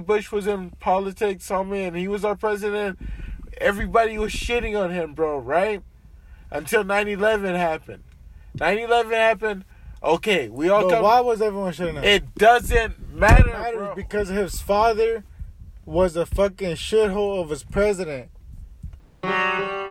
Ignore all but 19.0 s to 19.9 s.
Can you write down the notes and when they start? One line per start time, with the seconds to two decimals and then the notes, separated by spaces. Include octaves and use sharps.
19.23 F#3 G3
19.59 G3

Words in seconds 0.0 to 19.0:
Bush was in politics, homie, and he was our president, everybody was shitting on him, bro, right? Until 9 11 happened. 9 11 happened, okay, we all But come. why was everyone shutting up? It doesn't matter, It matters bro. because his father was a fucking shithole of his president.